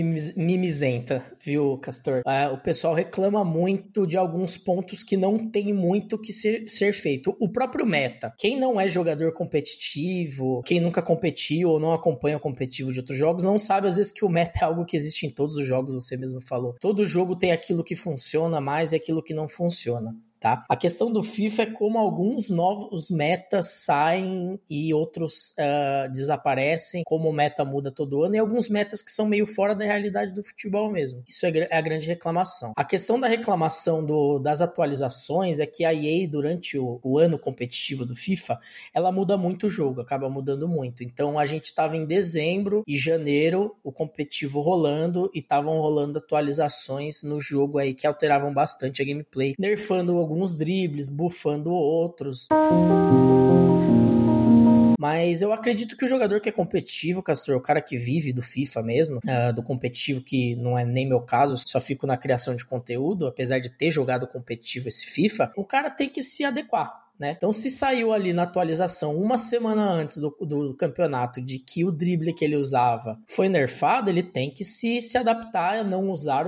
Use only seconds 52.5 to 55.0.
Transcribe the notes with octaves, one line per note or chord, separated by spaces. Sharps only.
D#4
F3
G4
C3
G4
F3
D#4
A#2
A#2
D#4
A#3
D#4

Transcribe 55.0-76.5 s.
Mas eu acredito que o jogador que é competitivo, Castor, o cara que vive do FIFA mesmo, uh, do competitivo, que não é nem meu caso, só fico na criação de conteúdo, apesar de ter jogado competitivo esse FIFA, o cara tem que se adequar né? Então, se saiu ali na atualização uma semana antes do, do campeonato de que o drible que ele usava foi nerfado, ele tem que se, se adaptar a não usar